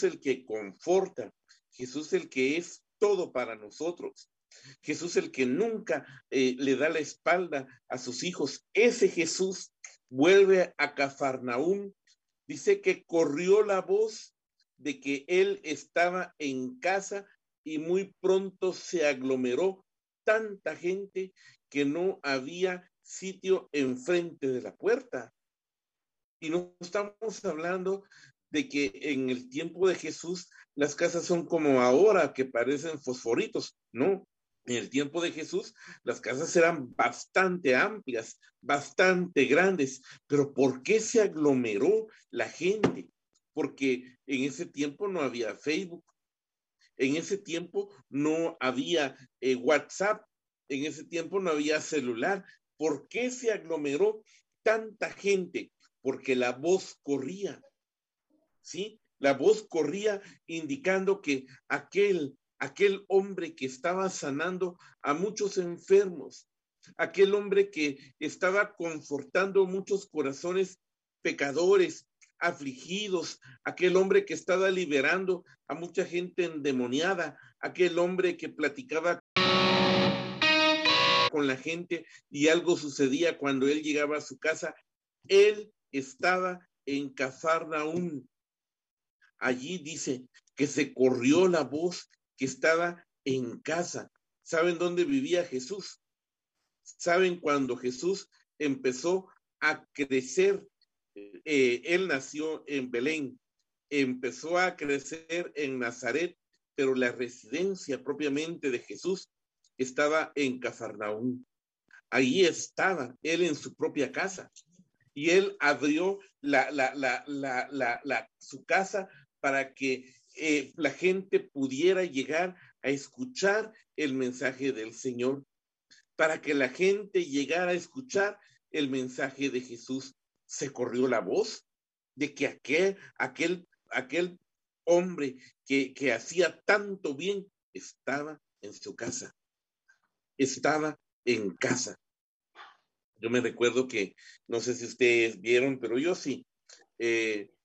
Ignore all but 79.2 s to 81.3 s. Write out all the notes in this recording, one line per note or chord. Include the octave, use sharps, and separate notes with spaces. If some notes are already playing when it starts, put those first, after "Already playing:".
C2 F#3
D#4
B4 C#5